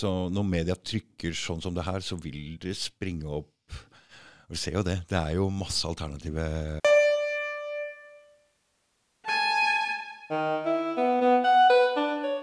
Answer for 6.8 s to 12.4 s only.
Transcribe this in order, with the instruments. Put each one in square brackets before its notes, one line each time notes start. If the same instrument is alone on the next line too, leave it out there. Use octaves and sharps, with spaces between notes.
[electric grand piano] D5
[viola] G#5 A5
[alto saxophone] D#3
E4
B3
B3
F#5
B4
D4
C#5